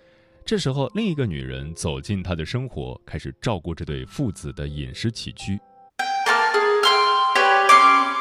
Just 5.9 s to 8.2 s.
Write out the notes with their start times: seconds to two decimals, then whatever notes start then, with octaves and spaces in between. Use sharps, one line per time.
5.99 G5
6.26 A#3 A5 C#6 F6
6.54 G#4
6.83 G5 C6 F6
7.35 G4 B4 C#5 D5
7.69 C#4 C6 D6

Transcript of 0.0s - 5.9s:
这时候，另一个女人走进他的生活，开始照顾这对父子的饮食起居。